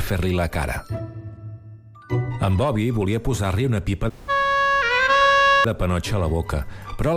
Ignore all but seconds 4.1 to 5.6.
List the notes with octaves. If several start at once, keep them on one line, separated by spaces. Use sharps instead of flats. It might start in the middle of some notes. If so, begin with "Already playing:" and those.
C#5
A#4
B4
C5
C#5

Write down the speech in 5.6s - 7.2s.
de panotxa a la boca, però